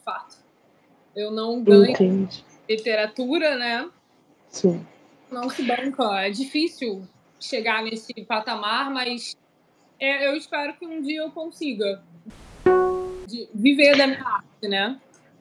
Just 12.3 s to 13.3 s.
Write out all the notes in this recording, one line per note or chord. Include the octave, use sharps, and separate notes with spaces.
F#4